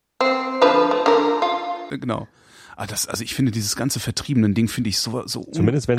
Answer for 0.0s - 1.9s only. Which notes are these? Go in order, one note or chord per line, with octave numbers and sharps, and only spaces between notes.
C4
D3 F3 B4
A3
D3 A#4
F4